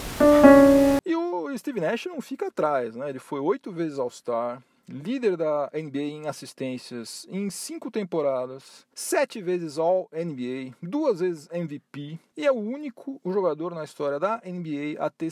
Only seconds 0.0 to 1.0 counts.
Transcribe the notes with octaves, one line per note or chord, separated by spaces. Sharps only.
D4
C#4